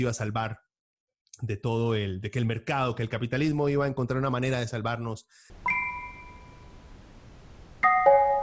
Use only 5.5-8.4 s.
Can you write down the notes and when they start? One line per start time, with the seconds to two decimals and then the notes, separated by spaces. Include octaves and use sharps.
5.66 B5 C7 D7
7.83 F#5 D#6 A#6 C7
8.06 C#5 G#5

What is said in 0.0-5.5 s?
iba a salvar de todo el, de que el mercado, que el capitalismo iba a encontrar una manera de salvarnos